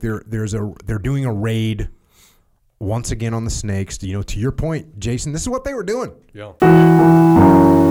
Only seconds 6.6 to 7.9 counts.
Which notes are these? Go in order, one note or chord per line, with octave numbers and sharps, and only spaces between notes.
E3 F#4
E3
F#2